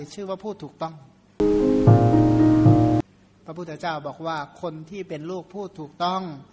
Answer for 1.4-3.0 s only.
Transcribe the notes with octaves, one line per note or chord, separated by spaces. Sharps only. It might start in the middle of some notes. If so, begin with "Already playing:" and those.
Already playing: G#3 D#4
C4
A#2
D#4
D#4
A#2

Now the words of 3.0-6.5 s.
พระพุทธเจ้าบอกว่าคนที่เป็นลูกพูดถูกต้อง